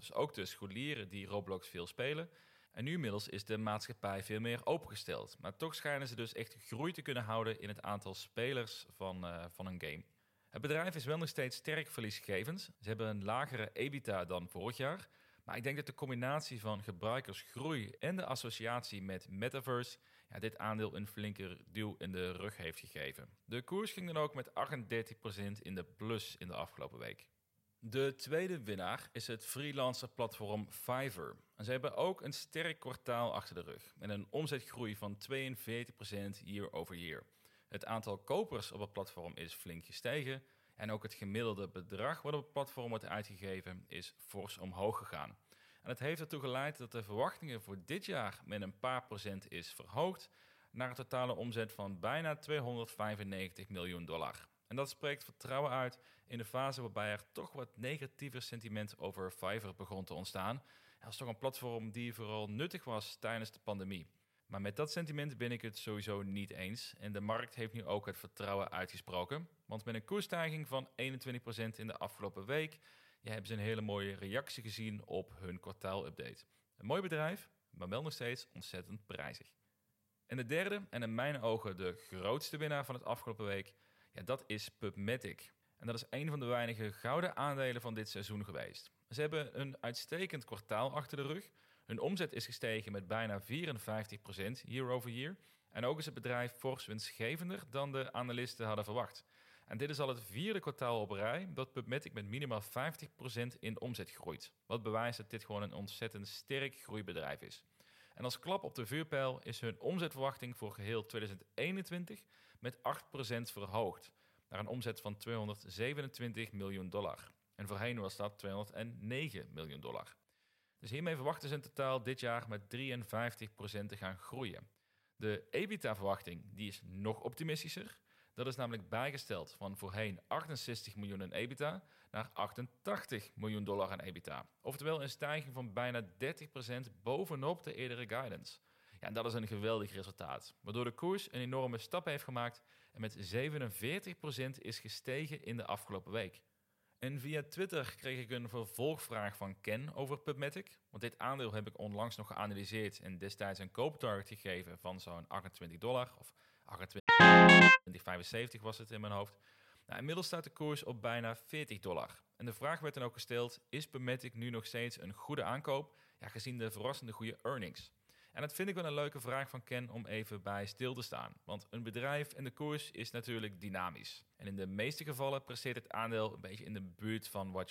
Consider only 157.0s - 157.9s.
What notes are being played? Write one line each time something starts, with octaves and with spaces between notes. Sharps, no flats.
A#4
F3 G#3 C4 G#4 C5
C#5
C5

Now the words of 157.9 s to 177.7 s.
28,75 was het in mijn hoofd. Nou, inmiddels staat de koers op bijna 40 dollar. En de vraag werd dan ook gesteld: is PubMatic nu nog steeds een goede aankoop? Ja, gezien de verrassende goede earnings. En dat vind ik wel een leuke vraag van Ken om even bij stil te staan. Want een bedrijf en de koers is natuurlijk dynamisch. En in de meeste gevallen presteert het aandeel een beetje in de buurt van wat